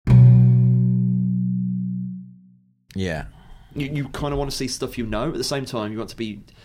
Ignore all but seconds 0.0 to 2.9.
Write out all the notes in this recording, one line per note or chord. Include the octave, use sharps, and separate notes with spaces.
B2 F#3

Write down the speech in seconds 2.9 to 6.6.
Yeah. You, you kind of want to see stuff you know. At the same time, you want to be